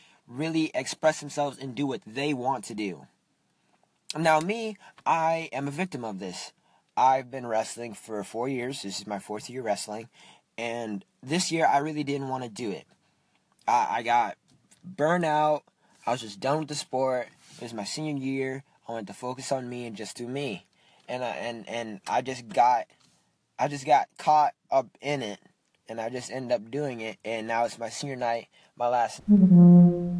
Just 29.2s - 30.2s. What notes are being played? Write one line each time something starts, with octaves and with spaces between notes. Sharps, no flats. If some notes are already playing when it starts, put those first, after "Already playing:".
G#3
F#3
F3